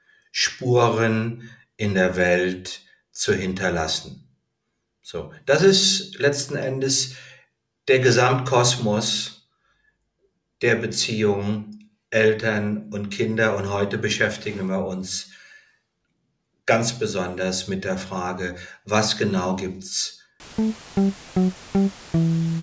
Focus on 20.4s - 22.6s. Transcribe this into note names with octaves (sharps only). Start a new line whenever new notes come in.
A3
G3
F#3
G3
E3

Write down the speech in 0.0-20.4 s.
Spuren in der Welt zu hinterlassen. So, das ist letzten Endes der Gesamtkosmos, der Beziehung Eltern und Kinder. Und heute beschäftigen wir uns ganz besonders mit der Frage, was genau gibt's